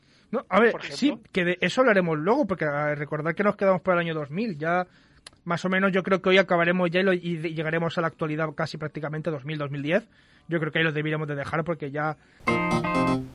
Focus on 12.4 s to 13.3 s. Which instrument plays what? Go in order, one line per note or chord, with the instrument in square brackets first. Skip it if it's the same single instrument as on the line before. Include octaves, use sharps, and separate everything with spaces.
[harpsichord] A#2 [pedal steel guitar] F3 D#4 C5
[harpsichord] A#2 D#3
[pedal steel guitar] F3 D#4 C5
[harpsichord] C3
C3